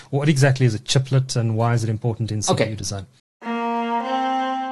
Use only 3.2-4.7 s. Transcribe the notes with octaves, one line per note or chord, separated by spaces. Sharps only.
A#3
C4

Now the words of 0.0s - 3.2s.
What exactly is a chiplet, and why is it important in CPU okay. design?